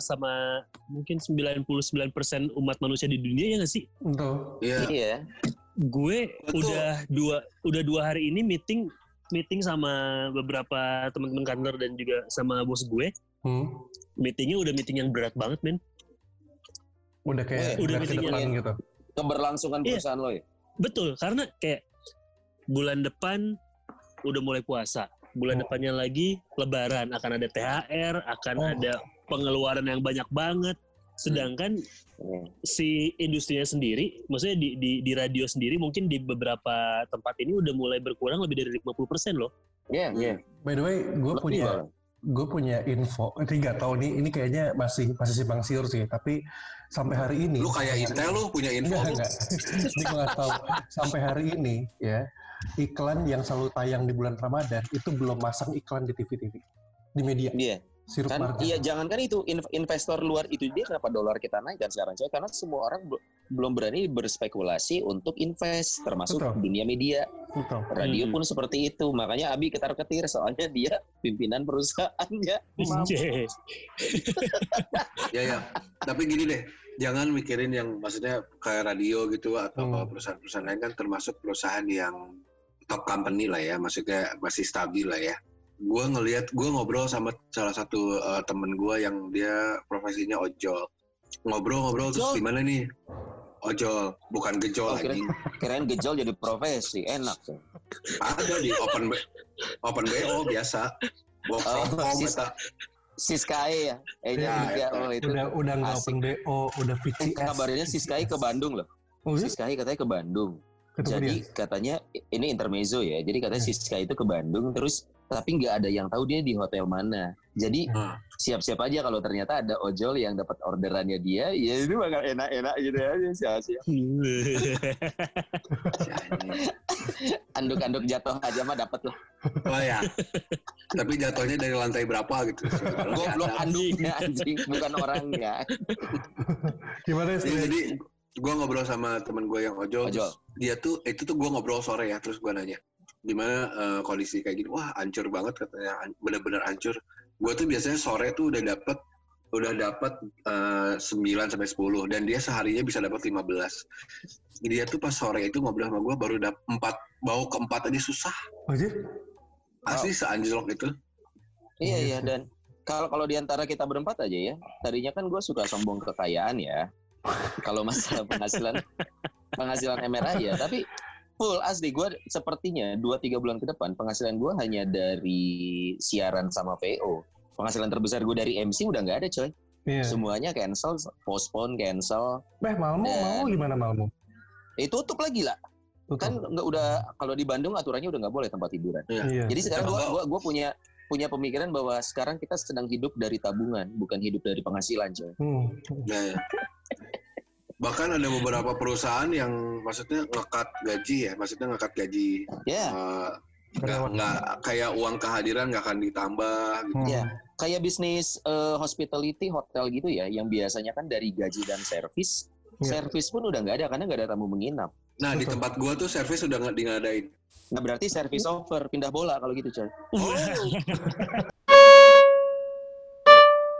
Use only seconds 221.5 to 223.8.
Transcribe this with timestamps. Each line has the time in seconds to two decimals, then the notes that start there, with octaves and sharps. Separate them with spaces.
221.69 C#5
223.26 D5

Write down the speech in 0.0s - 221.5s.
sama mungkin 99% umat manusia di dunia ya nggak sih? Tuh. Iya. Iya. Gue Betul. udah dua udah dua hari ini meeting meeting sama beberapa teman-teman kantor dan juga sama bos gue. Hmm. Meetingnya udah meeting yang berat banget, men. Udah kayak Weh, udah udah ke meetingnya depan ya. gitu. Keberlangsungan Iya. perusahaan lo ya. Betul, karena kayak bulan depan udah mulai puasa. Bulan Oh. depannya lagi lebaran, akan ada THR, akan Oh. ada pengeluaran yang banyak banget. Sedangkan Hmm. si industrinya sendiri, maksudnya di, di, di radio sendiri mungkin di beberapa tempat ini udah mulai berkurang lebih dari 50% loh. Iya, iya. By the way, gue punya gue punya info. Ini nggak tahu nih. Ini kayaknya masih masih simpang siur sih. Tapi sampai hari ini. lu kayak Intel lu punya info Enggak, enggak. Ini gue nggak tahu. Sampai hari ini ya iklan yang selalu tayang di bulan Ramadan itu belum masang iklan di TV-TV di media Iya. Sirup Kan marga. iya jangan kan itu in- investor luar itu dia kenapa dolar kita naik kan sekarang coy karena semua orang bel- belum berani berspekulasi untuk invest termasuk Betul. dunia media. Betul. Radio Hmm. pun seperti itu. Makanya Abi ketar-ketir soalnya dia pimpinan perusahaannya. Ya ya. Tapi gini deh, jangan mikirin yang maksudnya kayak radio gitu atau Hmm. perusahaan-perusahaan lain kan termasuk perusahaan yang top company lah ya, maksudnya masih stabil lah ya. Gua ngelihat, gua ngobrol sama salah satu uh, temen gua yang dia profesinya ojol. Ngobrol-ngobrol terus gimana nih? Ojol, bukan gejol Oh, anjing. Keren gejol jadi profesi, enak tuh. Ada di open B- open BO biasa. Work Oh, home sis- ya. Eh Ya, juga eta. oh itu. udah udah nggak open BO, udah Eh, VCS. Kabarnya Siskai ke Bandung loh. Oh, iya? Siskai katanya ke Bandung. Ketemu Jadi dia. katanya ini intermezzo ya. Jadi katanya Hmm. Siska itu ke Bandung terus tapi nggak ada yang tahu dia di hotel mana. Jadi Hmm. siap-siap aja kalau ternyata ada ojol yang dapat orderannya dia, ya itu bakal enak-enak gitu aja siap-siap. Si anjing. Anduk-anduk jatuh aja mah dapat loh. Oh ya. Tapi jatuhnya dari lantai berapa gitu. Goblok anduknya anjing, bukan orangnya. Gimana sih? jadi gue ngobrol sama temen gue yang ojol, Ojol. terus dia tuh itu tuh gue ngobrol sore ya terus gue nanya gimana eh, kondisi kayak gini? Wah hancur banget katanya an- bener-bener hancur. Gue tuh biasanya sore tuh udah dapet udah dapat 9 sampai 10 dan dia seharinya bisa dapat 15 dia tuh pas sore itu ngobrol sama gue baru dapat 4 bau keempat aja susah. Aja? asli seanjlok itu. Iya iya dan kalau kalau di antara kita berempat aja ya, tadinya kan gue suka sombong kekayaan ya. Kalau masalah penghasilan penghasilan MRA ya, tapi full asli gue sepertinya 2-3 bulan ke depan penghasilan gue hanya dari siaran sama VO. Penghasilan terbesar gue dari MC udah nggak ada coy. Iya. Semuanya cancel, postpone, cancel. Eh, Malmo, Dan- Malmo gimana Malmo? Eh tutup lagi lah. Tutup. Kan nggak udah kalau di Bandung aturannya udah nggak boleh tempat hiburan. Iya. Jadi sekarang gua, Coba. gua, gua punya punya pemikiran bahwa sekarang kita sedang hidup dari tabungan, bukan hidup dari penghasilan, coy. Hmm. Nah, ya. bahkan ada beberapa perusahaan yang maksudnya ngekat gaji ya maksudnya ngekat gaji Ya, eh, nggak Karyawan. nggak kayak uang kehadiran nggak akan ditambah gitu. Hmm. ya. Kayak bisnis eh, hospitality hotel gitu ya, yang biasanya kan dari gaji dan servis. Iya. Servis pun udah nggak ada karena nggak ada tamu menginap. Nah di tempat gua tuh servis udah nggak di ngadain. Nah berarti servis over, pindah bola kalau gitu coy. Oh,